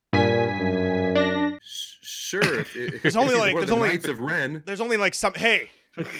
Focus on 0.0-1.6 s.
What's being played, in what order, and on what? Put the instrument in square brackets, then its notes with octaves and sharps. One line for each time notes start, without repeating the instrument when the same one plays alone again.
[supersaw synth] G2 G#5 B6 [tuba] A#2
[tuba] F#2
[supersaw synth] D4 A#6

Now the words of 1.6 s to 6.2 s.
Sure. If, if, There's only like- there's the only- Knights of Ren. There's only like some. Hey,